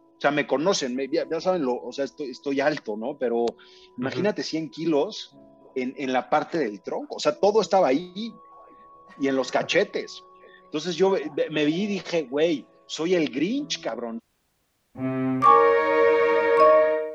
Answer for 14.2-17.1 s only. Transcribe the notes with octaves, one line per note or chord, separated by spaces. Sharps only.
C3
D#4 A#4 C#5 G#5 C#6 D6
D#5 C#6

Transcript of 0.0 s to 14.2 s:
O sea, me conocen, ya, saben, lo, o sea, estoy, estoy alto, ¿no? Pero imagínate 100 kilos en, en, la parte del tronco, o sea, todo estaba ahí y en los cachetes. Entonces yo me vi y dije, güey, soy el Grinch, cabrón.